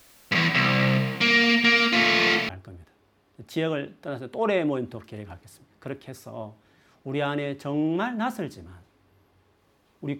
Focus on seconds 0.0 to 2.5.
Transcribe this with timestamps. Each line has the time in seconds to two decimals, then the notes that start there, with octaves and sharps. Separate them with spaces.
0.32 E2 G2
0.55 C2
1.21 A#3
1.64 A#3
1.93 A3 F4